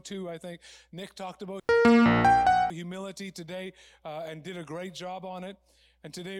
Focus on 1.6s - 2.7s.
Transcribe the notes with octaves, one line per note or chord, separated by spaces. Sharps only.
A#4
A#3
A#1
G5
F#5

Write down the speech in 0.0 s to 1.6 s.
too. I think Nick talked about